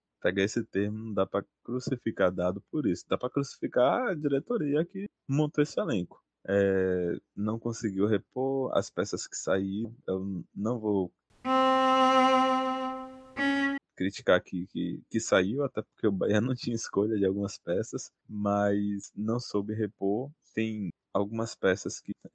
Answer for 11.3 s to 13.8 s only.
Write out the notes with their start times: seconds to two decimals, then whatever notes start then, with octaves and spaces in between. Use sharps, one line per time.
11.47 C4
13.38 C#4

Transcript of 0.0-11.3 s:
pegar esse termo, não dá para crucificar dado por isso. Dá para crucificar a diretoria que montou esse elenco. É, não conseguiu repor as peças que saíram. Eu não vou